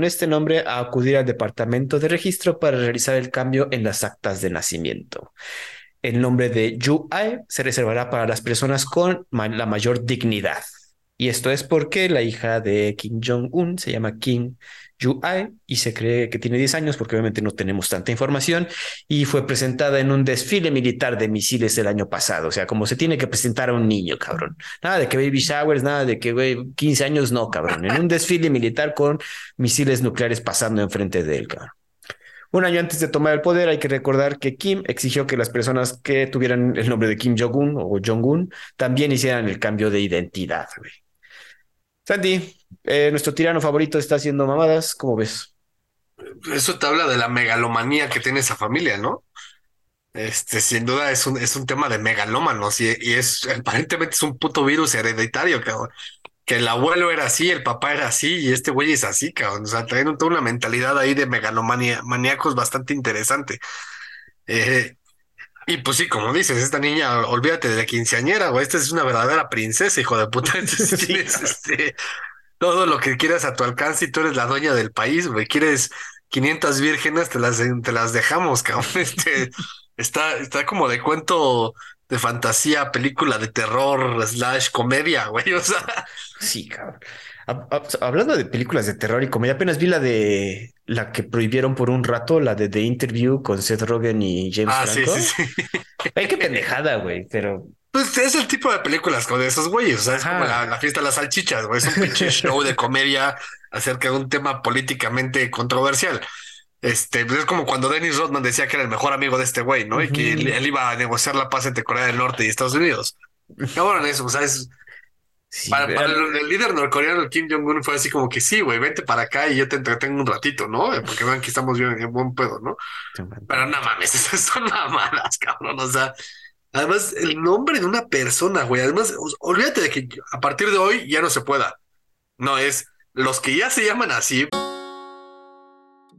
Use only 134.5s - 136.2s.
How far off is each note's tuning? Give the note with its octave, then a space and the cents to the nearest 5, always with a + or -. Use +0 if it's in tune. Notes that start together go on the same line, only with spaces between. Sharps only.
C#4 +0 F#4 +0 C#5 +0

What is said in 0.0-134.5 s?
este nombre a acudir al departamento de registro para realizar el cambio en las actas de nacimiento. El nombre de Yu-ae se reservará para las personas con la mayor dignidad. Y esto es porque la hija de Kim Jong-un se llama Kim Yu-ae y se cree que tiene 10 años porque obviamente no tenemos tanta información y fue presentada en un desfile militar de misiles el año pasado. O sea, como se tiene que presentar a un niño, cabrón. Nada de que baby showers, nada de que güey, 15 años, no, cabrón. En un desfile militar con misiles nucleares pasando enfrente de él, cabrón. Un año antes de tomar el poder, hay que recordar que Kim exigió que las personas que tuvieran el nombre de Kim Jong-un o Jong-un también hicieran el cambio de identidad. Güey. Sandy, eh, nuestro tirano favorito está haciendo mamadas, ¿cómo ves? Eso te habla de la megalomanía que tiene esa familia, ¿no? Este, sin duda es un, es un tema de megalómanos y, y es aparentemente es un puto virus hereditario, cabrón. Que el abuelo era así, el papá era así y este güey es así, cabrón. O sea, traen toda una mentalidad ahí de megalomanía, maníacos bastante interesante. Eh, y pues sí, como dices, esta niña, olvídate de la quinceañera, güey. Esta es una verdadera princesa, hijo de puta. este, todo lo que quieras a tu alcance y tú eres la dueña del país, güey. Quieres 500 vírgenes, te las, te las dejamos, cabrón. Este, está, está como de cuento de fantasía, película de terror, slash comedia, güey. O sea. Sí, cabrón. Hablando de películas de terror y comedia, apenas vi la de la que prohibieron por un rato, la de The Interview con Seth Rogen y James ah, Franco. Sí, sí, sí. Ay, qué pendejada, güey, pero. Pues es el tipo de películas con esos güeyes, o sea, es como la, fiesta de las salchichas, güey, es un pinche show de comedia acerca de un tema políticamente controversial. Este, pues es como cuando Dennis Rodman decía que era el mejor amigo de este güey, ¿no? Y que él, iba a negociar la paz entre Corea del Norte y Estados Unidos. Cabrón, eso, o sea, es, para, el, líder norcoreano, Kim Jong-un, fue así como que sí, güey, vente para acá y yo te entretengo un ratito, ¿no? Porque vean que estamos bien en buen pedo, ¿no? Pero no mames, esas son mamadas, cabrón. O sea, además, el nombre de una persona, güey. Además, olvídate de que a partir de hoy ya no se pueda. No, es los que ya se llaman así,